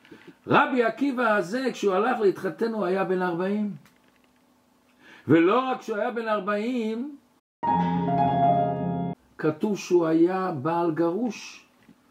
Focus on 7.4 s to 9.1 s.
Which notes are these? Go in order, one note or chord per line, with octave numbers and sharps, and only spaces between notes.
A#5
F2 G#5
C#3
F5
F2 G#5
F5
F5
G#3 D#5
F2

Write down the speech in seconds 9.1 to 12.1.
כתוב שהוא היה בעל גרוש.